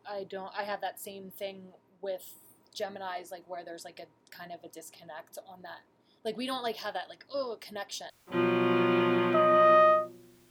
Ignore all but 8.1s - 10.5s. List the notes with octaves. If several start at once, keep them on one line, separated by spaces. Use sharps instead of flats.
B2 F3 F#3
D#5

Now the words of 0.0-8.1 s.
I don't. I have that same thing with Gemini's, like where there's like a kind of a disconnect on that. Like we don't like have that like oh connection.